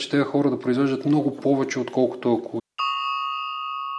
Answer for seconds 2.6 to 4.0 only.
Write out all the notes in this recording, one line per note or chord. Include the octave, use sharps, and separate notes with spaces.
C#6 D#6 F7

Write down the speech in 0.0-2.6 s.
че тези хора да произвеждат много повече, отколкото ако